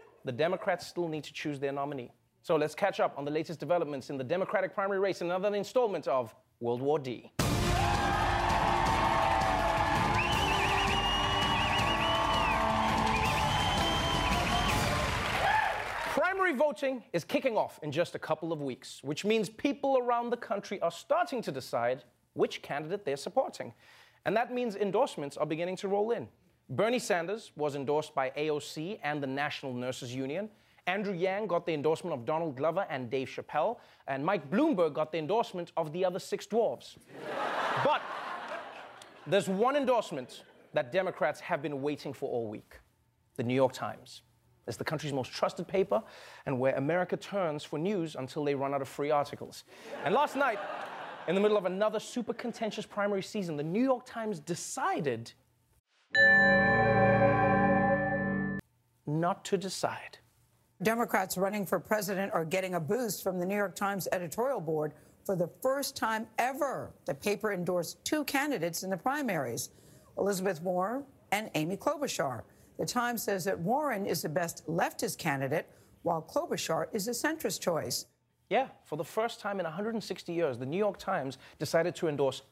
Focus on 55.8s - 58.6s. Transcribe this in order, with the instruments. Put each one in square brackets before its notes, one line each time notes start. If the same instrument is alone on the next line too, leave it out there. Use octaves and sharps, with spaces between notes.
[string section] A#1 G2 D3 [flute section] C#5 G5 [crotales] A6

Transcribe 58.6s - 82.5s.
not to decide. Democrats running for president are getting a boost from the New York Times editorial board. For the first time ever, the paper endorsed two candidates in the primaries Elizabeth Warren and Amy Klobuchar. The Times says that Warren is the best leftist candidate, while Klobuchar is a centrist choice. Yeah, for the first time in 160 years, the New York Times decided to endorse